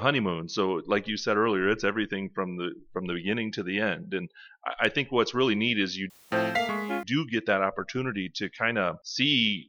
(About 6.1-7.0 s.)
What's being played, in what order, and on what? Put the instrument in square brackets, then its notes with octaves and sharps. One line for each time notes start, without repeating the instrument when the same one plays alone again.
[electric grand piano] A2 [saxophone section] F3 C4 C5
[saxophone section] A3 A#3 [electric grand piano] F5 B6 C7
[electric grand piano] G#3 C#6
[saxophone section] C#4 F4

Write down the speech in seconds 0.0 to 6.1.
honeymoon. So like you said earlier, it's everything from the from the beginning to the end. And I think what's really neat is you